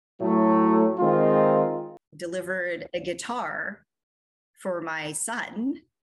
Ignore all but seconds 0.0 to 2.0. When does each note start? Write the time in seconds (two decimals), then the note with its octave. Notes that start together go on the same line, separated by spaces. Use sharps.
0.19 A2 F#3 A3
0.98 D#3 G#3 C4 F4